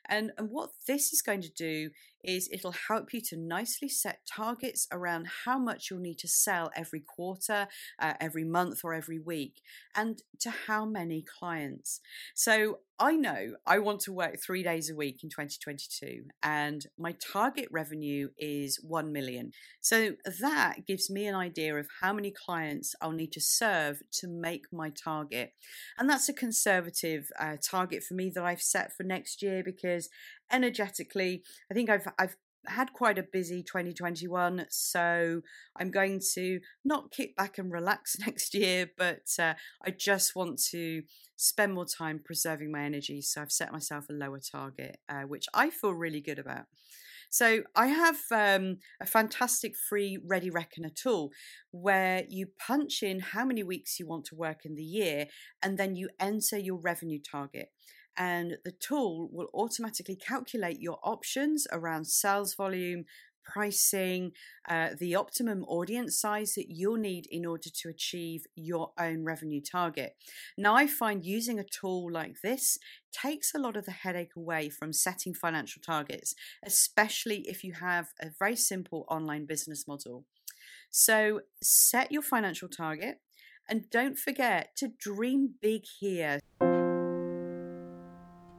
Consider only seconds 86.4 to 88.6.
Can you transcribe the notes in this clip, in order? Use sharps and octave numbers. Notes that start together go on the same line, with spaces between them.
F3 C4 F4 C5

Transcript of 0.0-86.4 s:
And, and what this is going to do is it'll help you to nicely set targets around how much you'll need to sell every quarter, uh, every month, or every week, and to how many clients. So I know I want to work three days a week in 2022, and my target revenue is 1 million. So that gives me an idea of how many clients I'll need to serve to make my target. And that's a conservative uh, target for me that I've set for next year because energetically, I think I've I've had quite a busy 2021 so i'm going to not kick back and relax next year but uh, i just want to spend more time preserving my energy so i've set myself a lower target uh, which i feel really good about so i have um, a fantastic free ready reckoner tool where you punch in how many weeks you want to work in the year and then you enter your revenue target. And the tool will automatically calculate your options around sales volume, pricing, uh, the optimum audience size that you'll need in order to achieve your own revenue target. Now, I find using a tool like this takes a lot of the headache away from setting financial targets, especially if you have a very simple online business model. So, set your financial target. And don't forget to dream big here.